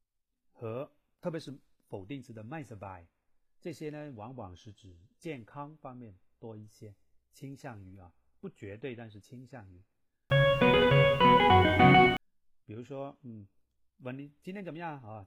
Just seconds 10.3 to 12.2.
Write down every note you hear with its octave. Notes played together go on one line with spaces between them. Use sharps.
C#3 C#5
F#3 B3 B4
G#4
B4
C#3 C#5
F#3 B3 B4
G#4
F#2 F#4
D#4
C#3 F#3 B3 F#4
F#4